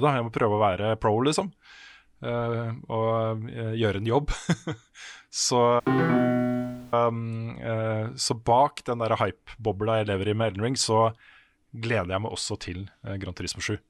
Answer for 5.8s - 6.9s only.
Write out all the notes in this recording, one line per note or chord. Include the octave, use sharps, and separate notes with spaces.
C3
E3
B2